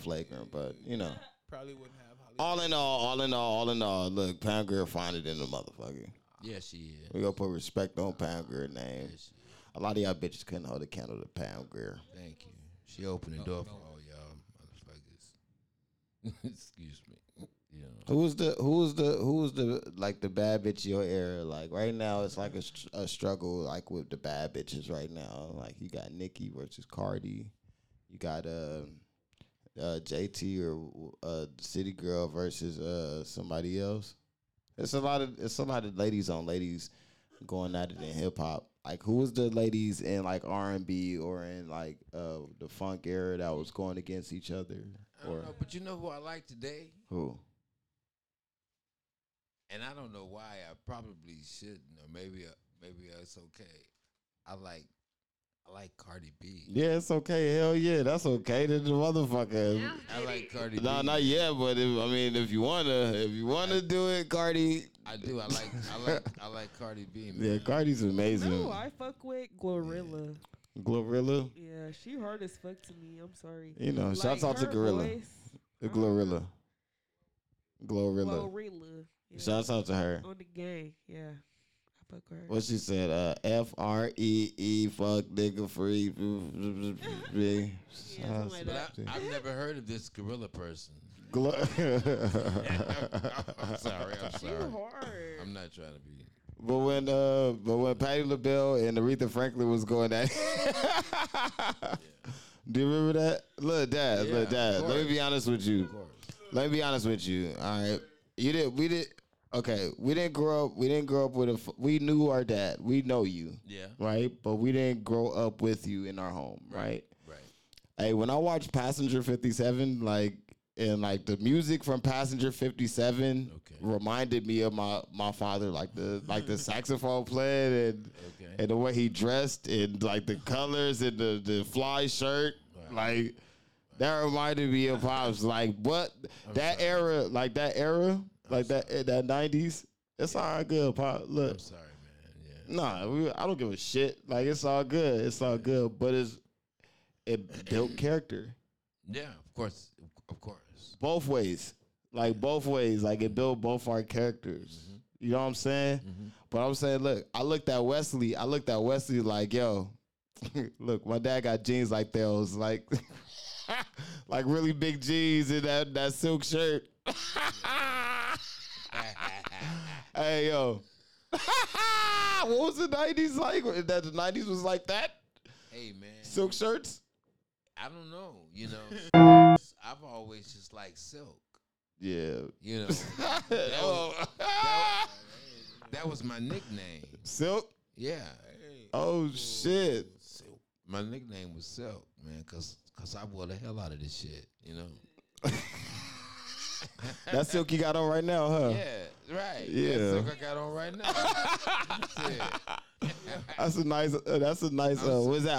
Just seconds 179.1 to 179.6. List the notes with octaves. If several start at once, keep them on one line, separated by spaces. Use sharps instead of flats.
E3 F5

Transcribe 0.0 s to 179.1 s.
flagrant, but you know, Probably wouldn't have Hollywood. all in all, all in all, all in all, look, Pam Grier find it in the motherfucker. Yeah, she is. We gonna put respect on Pam Grier name. Yes. A lot of y'all bitches couldn't hold a candle to Pam Grier. Thank you. She opened the door for all y'all motherfuckers. Excuse me. Yeah. Who's the who's the who's the like the bad bitch of your era? Like right now, it's like a, a struggle like with the bad bitches right now. Like you got Nicki versus Cardi, you got uh, uh JT or uh City Girl versus uh somebody else. It's a lot of it's a lot of ladies on ladies going at it in hip hop. Like who was the ladies in like R and B or in like uh the funk era that was going against each other? I Or don't know, but you know who I like today, who? and I don't know why. I probably shouldn't, or maybe uh, maybe it's okay. I like I like Cardi B. Yeah, it's okay. Hell yeah, that's okay. To the motherfucker. I like Cardi No, B. not yet. But if, I mean, if you wanna, if you wanna do it, Cardi. I do. I like I like I like Cardi B. Man. Yeah, Cardi's amazing. No, I fuck with Glorilla. Glorilla. Yeah, she hard as fuck to me. I'm sorry. You know, shouts Like, out to her Gorilla. voice, The uh-huh. Glorilla. Glorilla. Glorilla. Yeah. Shouts out to her. on the gang. Yeah, I fuck. What she said? Uh, F R E E fuck nigga free. Yeah, like But that. I, I've never heard of this gorilla person. Glo- I'm sorry. I'm sorry. hard. I'm not trying to be. But when uh, but when Patti LaBelle and Aretha Franklin was going at, do you remember that? Look, Dad, Yeah, look, Dad. Let me be honest with you. Let me be honest with you. All right, you did. We did. Okay, we didn't grow up. We didn't grow up with a. We knew our dad. We know you, Yeah. right? But we didn't grow up with you in our home, right? Right. Hey, when I watched Passenger 57, like and like the music from Passenger 57 Okay. reminded me of my my father, like the like the saxophone playing and Okay. and the way he dressed and like the colors and the the fly shirt, like that reminded me of pops. Like what that era, like that era, like that in that 90s. It's all good, pop. Look, I'm sorry, man. Yeah. Nah, we, I don't give a shit. Like it's all good. It's all good. But it's it built character Yeah. Of course. Of course. both ways. Like both ways. Like it built both our characters. Mm-hmm. You know what I'm saying? Mm-hmm. But I'm saying, look, I looked at Wesley. I looked at Wesley like, yo, look, my dad got jeans like those, like, like really big jeans and that that silk shirt. Hey yo, what was the '90s like? That the '90s was like that? Hey, man. Silk shirts? I don't know. You know,